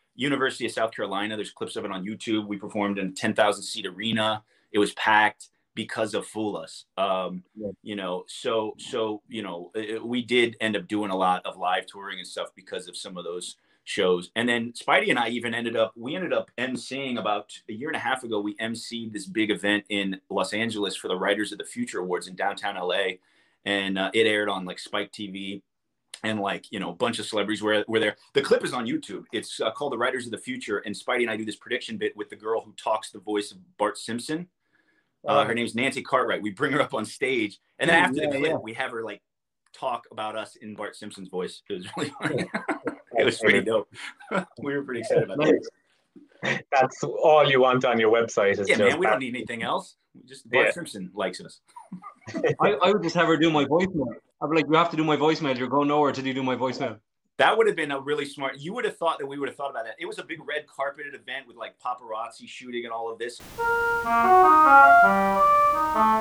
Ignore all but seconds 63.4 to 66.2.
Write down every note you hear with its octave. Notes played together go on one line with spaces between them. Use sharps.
A#4
A#3
F#4
D#4
C#4
F5
G3
D5
D#4
A3